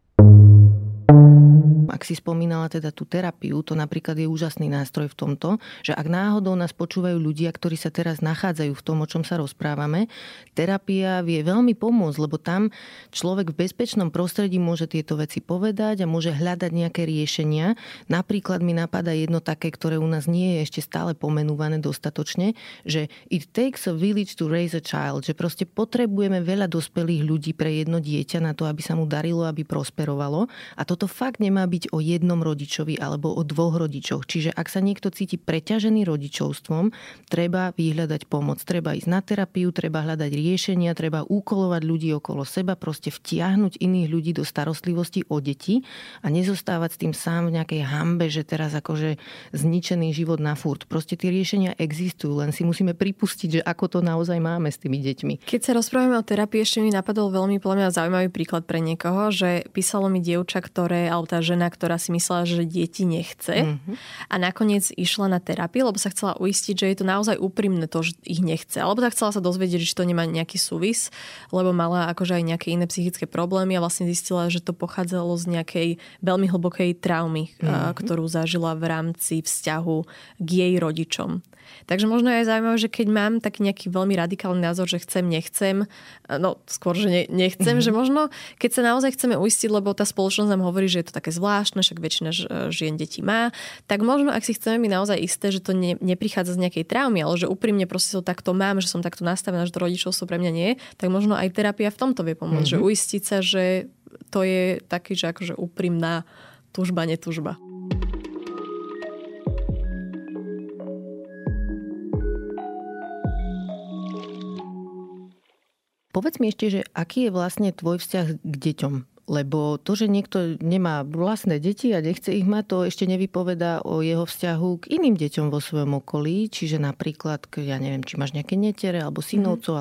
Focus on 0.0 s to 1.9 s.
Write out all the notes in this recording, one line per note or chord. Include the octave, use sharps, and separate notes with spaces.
G#2
D3
D#3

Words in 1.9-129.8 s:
Ak si spomínala teda tú terapiu, to napríklad je úžasný nástroj v tomto, že ak náhodou nás počúvajú ľudia, ktorí sa teraz nachádzajú v tom, o čom sa rozprávame, terapia vie veľmi pomôcť, lebo tam človek v bezpečnom prostredí môže tieto veci povedať a môže hľadať nejaké riešenia. Napríklad mi napadá jedno také, ktoré u nás nie je ešte stále pomenú pomenúvané dostatočne, že it takes a village to raise a child, že proste potrebujeme veľa dospelých ľudí pre jedno dieťa na to, aby sa mu darilo, aby prosperovalo. A toto fakt nemá byť o jednom rodičovi alebo o dvoch rodičoch. Čiže ak sa niekto cíti preťažený rodičovstvom, treba vyhľadať pomoc. Treba ísť na terapiu, treba hľadať riešenia, treba úkolovať ľudí okolo seba, proste vtiahnuť iných ľudí do starostlivosti o deti a nezostávať s tým sám v nejakej hambe, že teraz akože zničený život na furt. Proste tie riešenia existujú, len si musíme pripustiť, že ako to naozaj máme s tými deťmi. Keď sa rozprávame o terapii, ešte mi napadol veľmi podľa mňa zaujímavý príklad pre niekoho, že písalo mi dievča, ktoré, alebo tá žena, ktorá si myslela, že deti nechce mm-hmm. a nakoniec išla na terapiu, lebo sa chcela uistiť, že je to naozaj úprimné to, že ich nechce. Alebo tak chcela sa dozvedieť, či to nemá nejaký súvis, lebo mala akože aj nejaké iné psychické problémy a vlastne zistila, že to pochádzalo z nejakej veľmi hlbokej traumy, mm-hmm. ktorú zažila v rámci vzťahu k jej rodičom. Takže možno je zaujímavé, že keď mám taký nejaký veľmi radikálny názor, že chcem, nechcem, no skôr, že ne, nechcem, mm-hmm. že možno keď sa naozaj chceme uistiť, lebo tá spoločnosť nám hovorí, že je to také zvláštne, však väčšina žien detí má, tak možno ak si chceme byť naozaj isté, že to ne, neprichádza z nejakej traumy, ale že úprimne proste to takto mám, že som takto nastavená, že to rodičovstvo pre mňa nie, tak možno aj terapia v tomto vie pomôcť, mm-hmm. že uistiť sa, že to je taký, že akože úprimná tužba, netužba. Povedz mi ešte, že aký je vlastne tvoj vzťah k deťom? Lebo to, že niekto nemá vlastné deti a nechce ich mať, to ešte nevypovedá o jeho vzťahu k iným deťom vo svojom okolí. Čiže napríklad, ja neviem, či máš nejaké netere, alebo synovcov, mm.